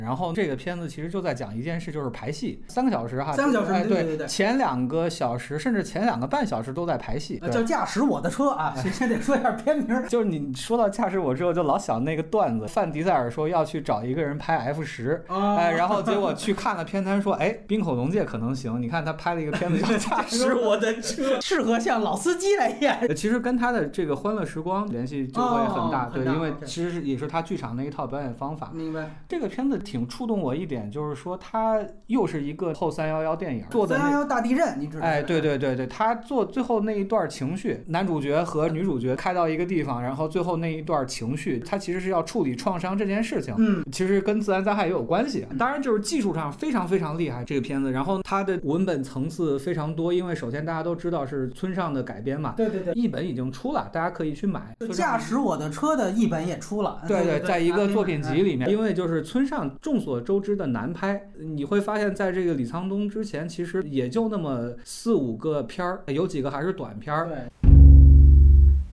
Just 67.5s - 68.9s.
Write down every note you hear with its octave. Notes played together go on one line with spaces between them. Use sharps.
F#1 C#2